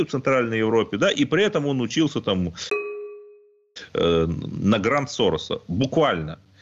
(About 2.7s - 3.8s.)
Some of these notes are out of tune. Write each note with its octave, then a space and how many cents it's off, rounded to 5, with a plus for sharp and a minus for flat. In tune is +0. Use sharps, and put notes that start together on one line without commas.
G#4 -5